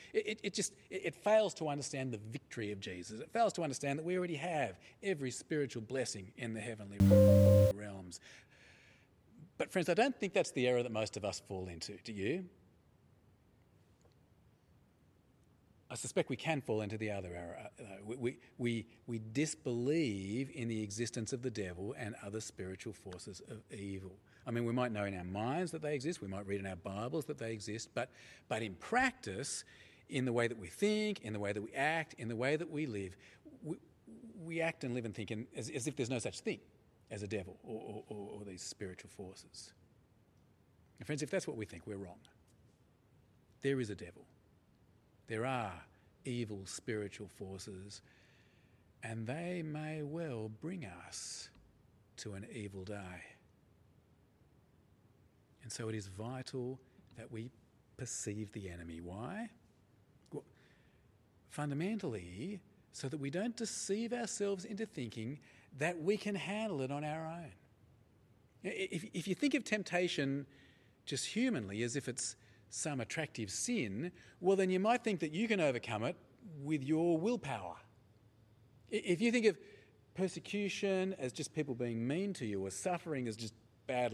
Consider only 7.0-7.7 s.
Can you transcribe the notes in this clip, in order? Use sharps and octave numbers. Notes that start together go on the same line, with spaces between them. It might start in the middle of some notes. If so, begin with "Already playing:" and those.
Already playing: G2
C5
D5
C5